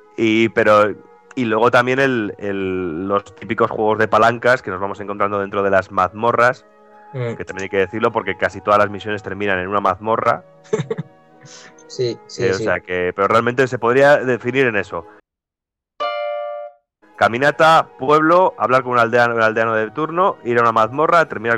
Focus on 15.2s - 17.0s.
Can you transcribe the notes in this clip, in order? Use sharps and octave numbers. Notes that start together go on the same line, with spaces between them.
D5 F5